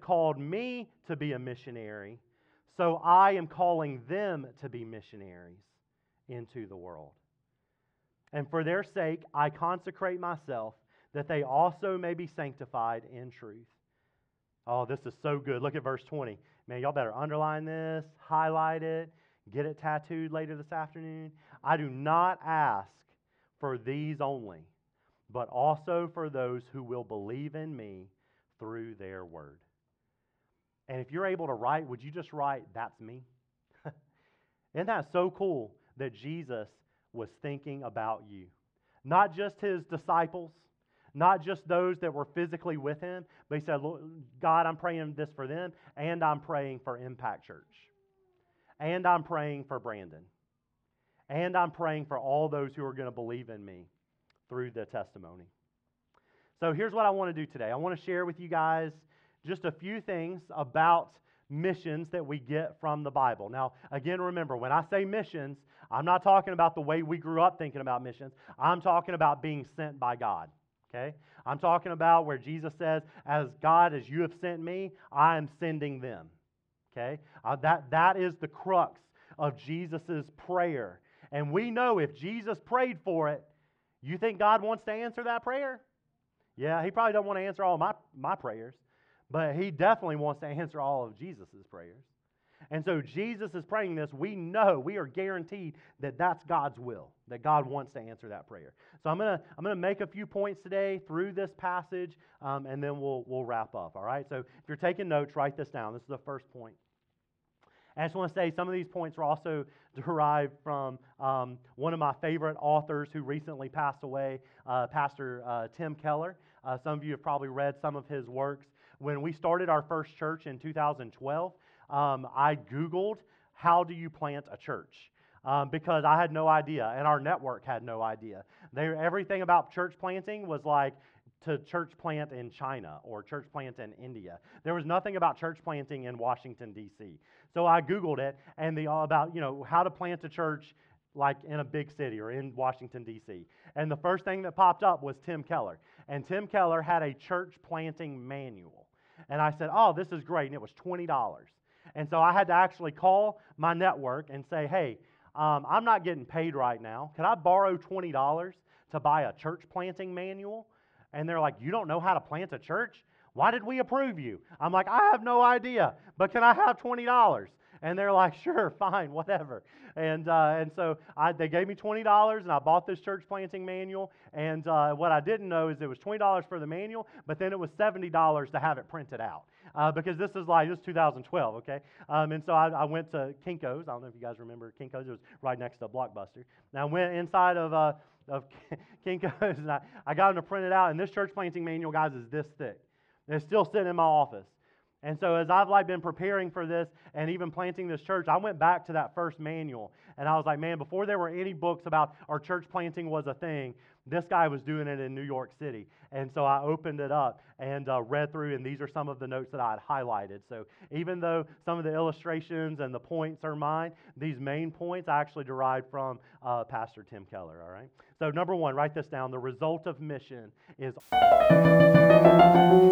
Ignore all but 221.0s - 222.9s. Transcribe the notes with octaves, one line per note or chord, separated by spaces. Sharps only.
F#5
F5
E5
D#5
E3 D5
E3 D5
E3 D5
E3 D5
F3 D#5
F3 E5
F3 F5
F3 F#5
F#3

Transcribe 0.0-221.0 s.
called me to be a missionary, so I am calling them to be missionaries into the world. And for their sake, I consecrate myself that they also may be sanctified in truth. Oh, this is so good. Look at verse 20. Man, y'all better underline this, highlight it, get it tattooed later this afternoon. I do not ask for these only, but also for those who will believe in me through their word. And if you're able to write, would you just write, That's me? Isn't that so cool that Jesus was thinking about you? Not just his disciples, not just those that were physically with him, but he said, God, I'm praying this for them, and I'm praying for Impact Church, and I'm praying for Brandon, and I'm praying for all those who are going to believe in me through the testimony. So here's what I want to do today I want to share with you guys just a few things about missions that we get from the Bible. Now, again, remember, when I say missions, I'm not talking about the way we grew up thinking about missions. I'm talking about being sent by God. Okay? I'm talking about where Jesus says, As God, as you have sent me, I am sending them. Okay? Uh, that, that is the crux of Jesus' prayer. And we know if Jesus prayed for it, you think God wants to answer that prayer? Yeah, he probably don't want to answer all my, my prayers. But he definitely wants to answer all of Jesus' prayers. And so Jesus is praying this. We know, we are guaranteed that that's God's will, that God wants to answer that prayer. So I'm going to I'm to make a few points today through this passage, um, and then we'll, we'll wrap up. All right? So if you're taking notes, write this down. This is the first point. I just want to say some of these points are also derived from um, one of my favorite authors who recently passed away, uh, Pastor uh, Tim Keller. Uh, some of you have probably read some of his works. When we started our first church in 2012, um, I Googled, How do you plant a church? Um, because I had no idea, and our network had no idea. They, everything about church planting was like to church plant in China or church plant in India. There was nothing about church planting in Washington D.C. So I googled it and the all about you know how to plant a church like in a big city or in Washington, D.C. And the first thing that popped up was Tim Keller. And Tim Keller had a church planting manual. And I said, Oh, this is great. And it was $20. And so I had to actually call my network and say, Hey, um, I'm not getting paid right now. Can I borrow $20 to buy a church planting manual? And they're like, You don't know how to plant a church? Why did we approve you? I'm like, I have no idea, but can I have $20? And they're like, sure, fine, whatever. And, uh, and so I, they gave me $20 and I bought this church planting manual. And uh, what I didn't know is it was $20 for the manual, but then it was $70 to have it printed out. Uh, because this is like, this is 2012, okay? Um, and so I, I, went to Kinko's. I don't know if you guys remember Kinko's. It was right next to Blockbuster. Now I went inside of, uh, of Kinko's and I, I got them to print it out. And this church planting manual, guys, is this thick. It's still sitting in my office. And so as I've like been preparing for this and even planting this church, I went back to that first manual and I was like, man, before there were any books about our church planting was a thing, this guy was doing it in New York City. And so I opened it up and uh, read through, and these are some of the notes that I had highlighted. So even though some of the illustrations and the points are mine, these main points I actually derived from uh, Pastor Tim Keller. All right. So number one, write this down: the result of mission is